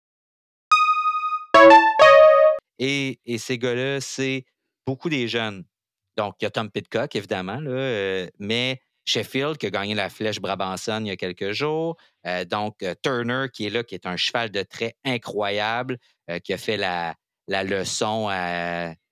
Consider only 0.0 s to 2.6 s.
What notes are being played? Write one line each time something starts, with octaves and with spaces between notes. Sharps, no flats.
D#6
E4 C#5
A5
C#5 D#5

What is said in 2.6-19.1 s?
et ces gars-là, c'est beaucoup des jeunes. Donc, il y a Tom Pitcock, évidemment, euh, mais Sheffield qui a gagné la flèche Brabanson il y a quelques jours. Euh, donc, euh, Turner qui est là, qui est un cheval de trait incroyable, euh, qui a fait la, la leçon à